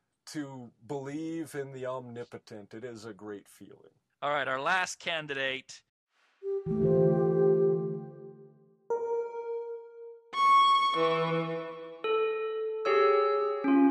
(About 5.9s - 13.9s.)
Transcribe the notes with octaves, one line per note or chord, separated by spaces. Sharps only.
G4
E3 A3 G4
D3 F4 C5
A#4
C#6
E3
A4
G4 G#4 C#5 E6
C#4 F4